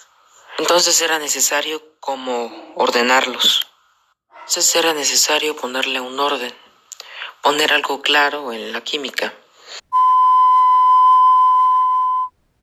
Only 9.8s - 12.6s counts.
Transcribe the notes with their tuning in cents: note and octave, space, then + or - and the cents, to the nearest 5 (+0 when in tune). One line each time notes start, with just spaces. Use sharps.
B5 +45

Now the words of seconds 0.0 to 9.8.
Entonces era necesario cómo ordenarlos. Entonces era necesario ponerle un orden, poner algo claro en la química.